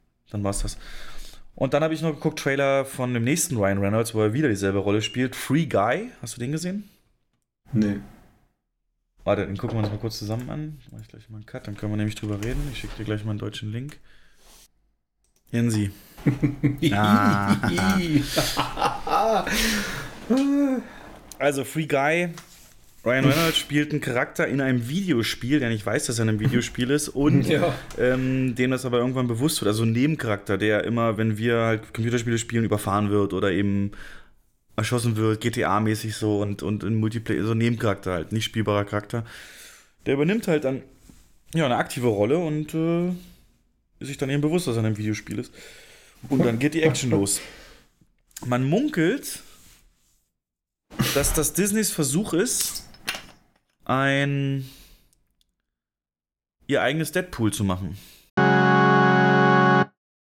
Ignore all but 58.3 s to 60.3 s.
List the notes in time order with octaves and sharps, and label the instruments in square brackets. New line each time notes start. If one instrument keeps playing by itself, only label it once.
[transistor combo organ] C#3 F#3 G#3 F#4